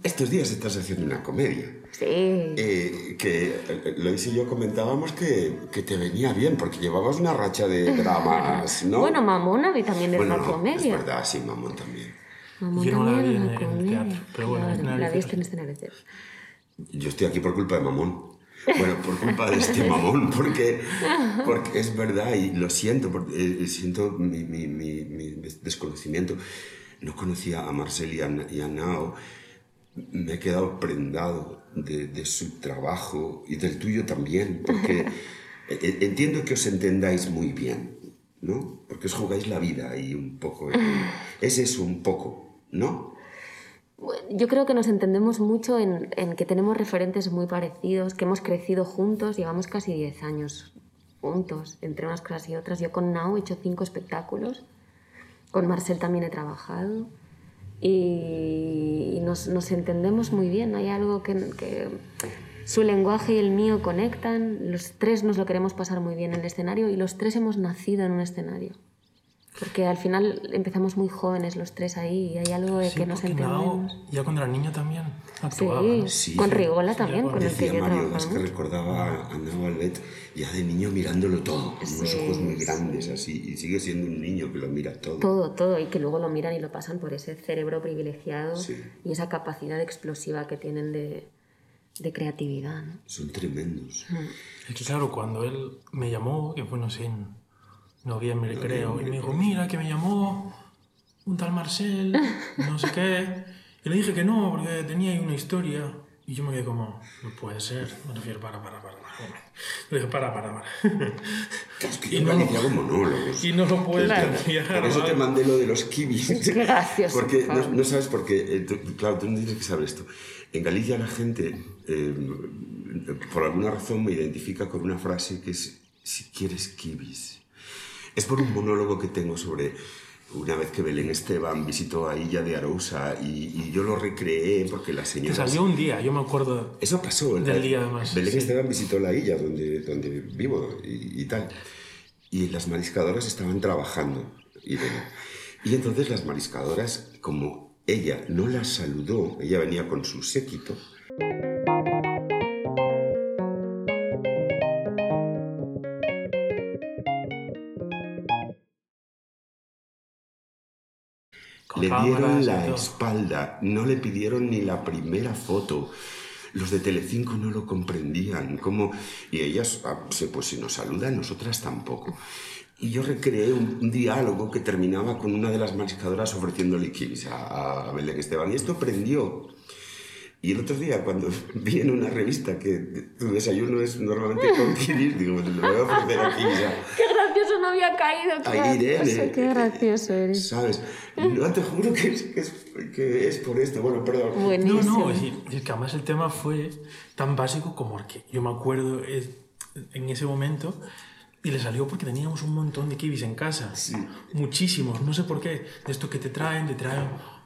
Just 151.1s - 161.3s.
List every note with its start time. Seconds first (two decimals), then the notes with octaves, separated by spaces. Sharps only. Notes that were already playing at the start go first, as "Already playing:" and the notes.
Already playing: C4
151.18 D#3 G#4
151.30 F#4
151.43 C4
151.67 D#3 F4
151.86 F4
151.92 D#3
152.04 F#4
152.16 C4
152.30 G#4
152.41 A#3 A#4
152.65 C3
152.77 C5
152.90 A#3
153.14 A#3
153.38 F#3
153.63 A#3
153.88 G#3 C#5
154.12 C3
154.25 C5
154.36 D#3
154.50 C#5
154.61 C3 D#5
154.86 G#3
154.98 D#5
155.10 D#3
155.35 C#4
155.59 C#3
155.84 C#4
156.03 D#5
156.08 F#3 C#5
156.33 F#3 C5
156.50 G#4
156.57 C#4 A#4
156.82 D#4 D#5
157.06 C#3 F5
157.31 A#3 F#5
157.55 D#4 A#5
157.80 F3
157.92 G#5
158.04 D#4
158.29 A#2 G#5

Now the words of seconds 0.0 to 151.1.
Estos días estás haciendo una comedia. Sí, Eh, que Lois y yo comentábamos que, que te venía bien, porque llevabas una racha de dramas, ¿no? bueno, Mamona y también es Bueno, una no, comedia. Es verdad, sí, Mamón también. Mamón Yo no la también vi es en- en el teatro, pero bueno, en Claro, la escenarios. viste en escenario. Yo estoy aquí por culpa de Mamón. Bueno, por culpa de este mamón, porque, porque es verdad y lo siento, porque, eh, siento mi, mi- mi- mi des- desconocimiento. No conocía a Marcel y a, y a Nao. Me he quedado prendado de, de su trabajo y del tuyo también, porque eh, entiendo que os entendáis muy bien, ¿no? Porque os jugáis la vida y un poco. eh, es eso, un poco, ¿no? Yo creo que nos entendemos mucho en, que tenemos referentes muy parecidos, que hemos crecido juntos, llevamos casi 10 años juntos, entre unas cosas y otras. Yo con Nao he hecho cinco espectáculos, con Marcel también he trabajado y, nos, entendemos muy bien. Hay algo que su lenguaje y el mío conectan, los tres nos lo queremos pasar muy bien en el escenario y los tres hemos nacido en un escenario. Porque al final empezamos muy jóvenes los tres ahí y hay algo de Sí, que nos entendemos. ya cuando era niña también Sí, actuaba. ¿no? Sí, con sí. Rigola Sí, también, con el que yo Mario, es que trabajaba. recordaba a Nao Albet ya de niño mirándolo todo, con unos Sí, ojos muy sí. grandes así, y sigue siendo un niño que lo mira todo. Todo, todo, y que luego lo miran y lo pasan por ese cerebro privilegiado Sí. y esa capacidad explosiva que tienen de, de creatividad. ¿no? Son tremendos. Es que claro, cuando él me llamó, que fue, no sé, en noviembre creo, y me dijo, mira, que me llamó un tal Marcel, no sé qué. Y le dije que no, porque tenía ahí una historia. Y yo me quedé como, no puede ser. Me refiero, para, para, para. para. Le dije, para, para, para. Es que Y no- hago monólogos. Y no lo puedes Claro. plantear, Por eso te mandé lo de los kibis. Qué gracioso, Porque por no, no sabes por qué. eh, tú- claro, tú no dices que sabes esto. En Galicia la gente, eh, por alguna razón, me identifica con una frase que es: si quieres kibis. Es por un monólogo que tengo sobre una vez que Belén Esteban visitó a Illa de Arousa y, y yo lo recreé porque la señora. salió un día, yo me acuerdo. Eso pasó. Del día, además, Belén sí. Esteban visitó la isla donde, donde vivo y, y tal. Y las mariscadoras estaban trabajando. Y, entonces las mariscadoras, como ella no las saludó, ella venía con su séquito,